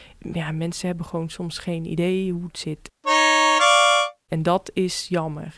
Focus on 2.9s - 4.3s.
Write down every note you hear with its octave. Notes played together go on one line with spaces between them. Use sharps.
D#4 C#5
D5 F5 C#6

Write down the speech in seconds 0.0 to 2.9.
Ja, mensen hebben gewoon soms geen idee hoe het zit.